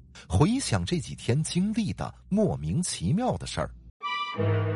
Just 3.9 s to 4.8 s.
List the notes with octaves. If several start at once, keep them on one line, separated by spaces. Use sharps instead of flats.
B5 D6
G#2 D#3 E3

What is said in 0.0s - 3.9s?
回想这几天经历的莫名其妙的事儿。